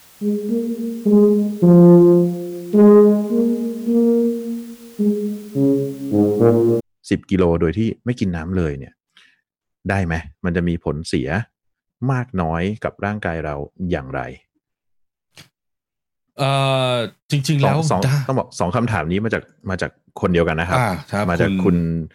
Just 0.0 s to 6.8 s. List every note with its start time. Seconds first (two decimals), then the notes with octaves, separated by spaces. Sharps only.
0.21 G#3
0.49 A#3
1.06 G#3
1.62 F3
2.74 G#3
3.30 A#3
3.87 A#3
4.99 G#3
5.55 C#3
6.12 G#2
6.40 A#2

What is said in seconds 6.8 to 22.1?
สิบกิโลโดยที่ไม่กินน้ำเลยเนี่ยได้ไหมมันจะมีผลเสียมากน้อยกับร่างกายเราอย่างไรเอ่อจริงๆสอแล้งวสองได้ต้องบอกสองคำถามนี้มาจากมาจากคนเดียวกันนะครับอ่าครับมาจากคุณ